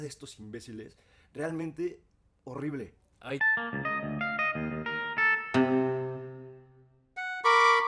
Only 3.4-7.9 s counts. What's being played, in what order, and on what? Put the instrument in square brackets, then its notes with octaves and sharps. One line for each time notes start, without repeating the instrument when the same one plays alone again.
[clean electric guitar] A5
A#3
C#2
D#5
D2
F5
D#5
D#2
D#2
A#4
A4
[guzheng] C3
[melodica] F#5
[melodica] A#4 B5 C#6 [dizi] D6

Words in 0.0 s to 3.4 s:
de estos imbéciles. Realmente horrible. Ahí